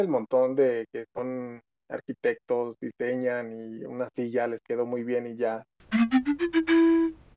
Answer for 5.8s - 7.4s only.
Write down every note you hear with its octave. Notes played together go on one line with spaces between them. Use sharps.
A3
A#3
C4
D4
F4
E4
E4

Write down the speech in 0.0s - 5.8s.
del montón de que son arquitectos, diseñan y una silla les quedó muy bien y ya